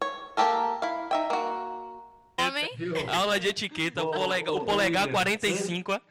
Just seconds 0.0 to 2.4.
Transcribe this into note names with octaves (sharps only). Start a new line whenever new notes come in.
C#5
A#3 C4 G4 A4 A#4
E4 F5
D#4 E5 G5
A#3 F#4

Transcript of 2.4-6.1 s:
homem. Aula de etiqueta, o polegar, o polegar 45, ó.